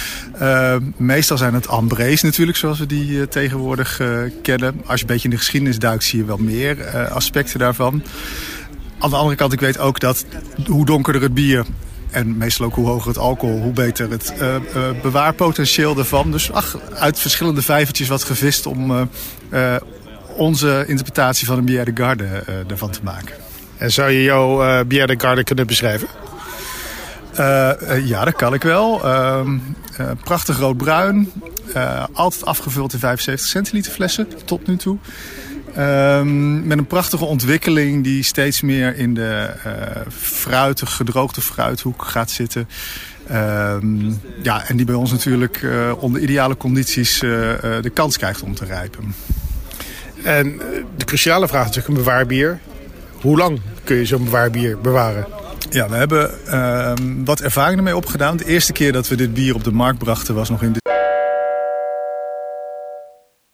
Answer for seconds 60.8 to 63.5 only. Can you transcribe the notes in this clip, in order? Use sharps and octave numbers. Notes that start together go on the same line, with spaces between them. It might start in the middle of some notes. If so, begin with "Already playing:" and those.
B4 D5 F#5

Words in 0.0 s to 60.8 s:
Eh, meestal zijn het ambrés natuurlijk, zoals we die eh, tegenwoordig kennen. Als je een beetje in de geschiedenis duikt, zie je wel meer aspecten daarvan. Aan de andere kant, ik weet ook dat hoe donkerder het bier... En meestal ook hoe hoger het alcohol, hoe beter het bewaarpotentieel ervan. Dus ach, uit verschillende vijvertjes wat gevist om eh, onze interpretatie van een Bière de Garde eh, ervan te maken. En zou je jouw eh Bière de Garde kunnen beschrijven? Eh, ja, dat kan ik wel. Ehm, eh, prachtig roodbruin. Altijd afgevuld in 75 centiliter flessen tot nu toe. Ehm, met een prachtige ontwikkeling die steeds meer in de eh fruitig, gedroogde fruithoek gaat zitten. Ehm, ja, en die bij ons natuurlijk onder ideale condities de kans krijgt om te rijpen. En eh, de cruciale vraag is natuurlijk een bewaarbier. Hoe lang kun je zo'n bewaarbier bewaren? Ja, we hebben ehm, wat ervaring ermee opgedaan. De eerste keer dat we dit bier op de markt brachten was nog in de